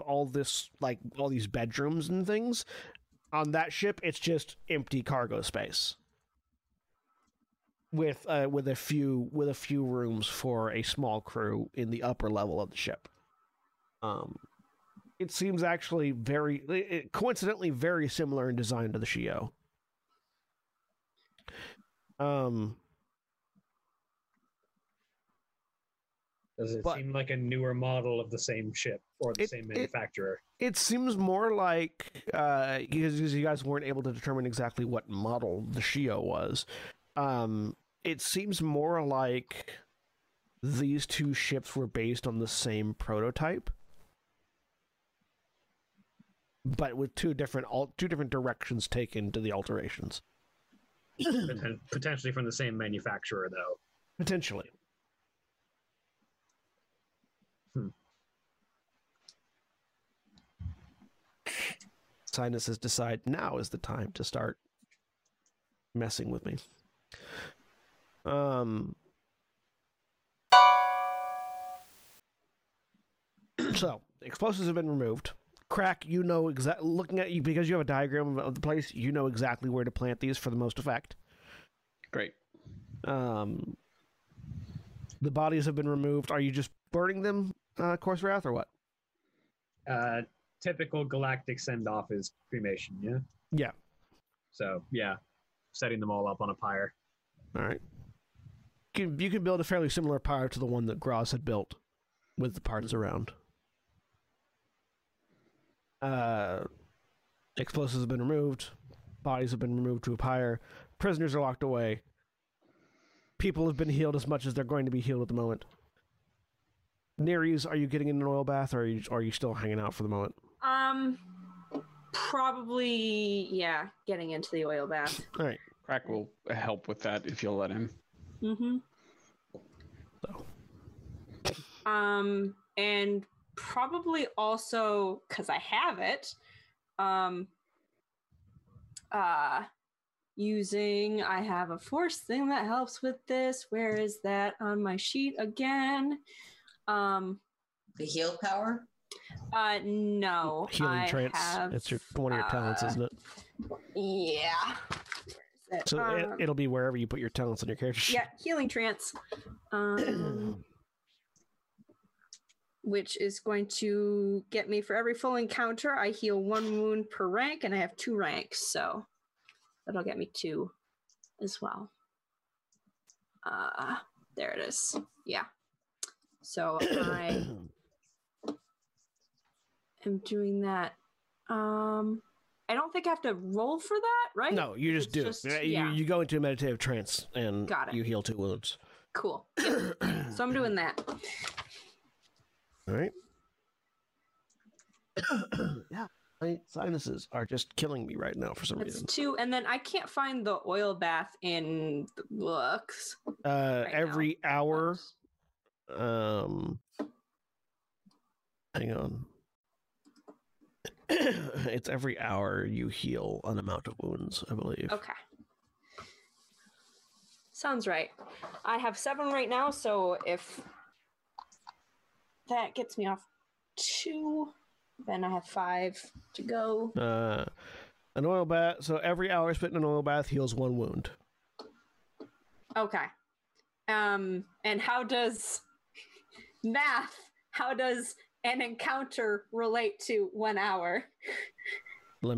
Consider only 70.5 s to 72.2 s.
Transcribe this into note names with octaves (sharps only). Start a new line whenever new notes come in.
C#5 D5 F#5 B5